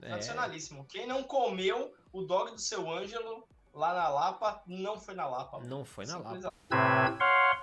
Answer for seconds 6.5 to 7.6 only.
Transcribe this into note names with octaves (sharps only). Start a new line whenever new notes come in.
A2 C3 C4 B4 E6 G#6
C#5 F5 F#5 C6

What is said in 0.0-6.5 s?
É. Tradicionalíssimo. Quem não comeu o dog do seu Ângelo lá na Lapa, não foi na Lapa. Não foi na Lapa.